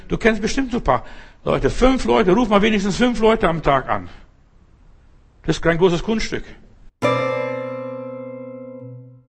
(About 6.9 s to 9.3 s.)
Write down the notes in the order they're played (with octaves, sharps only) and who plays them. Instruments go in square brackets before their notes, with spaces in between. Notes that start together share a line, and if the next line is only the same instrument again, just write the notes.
[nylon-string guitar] B2 C4 D5